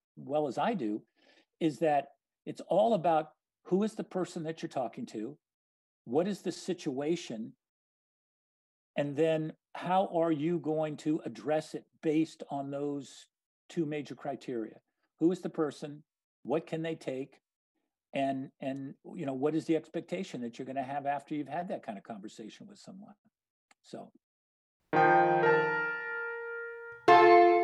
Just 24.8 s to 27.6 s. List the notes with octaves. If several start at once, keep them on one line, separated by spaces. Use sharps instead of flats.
D#3 F3 G5
A#4 A5
F4 A4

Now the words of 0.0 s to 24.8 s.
well as I do, is that it's all about who is the person that you're talking to, what is the situation, and then how are you going to address it based on those two major criteria? Who is the person? What can they take? and and you know what is the expectation that you're going to have after you've had that kind of conversation with someone so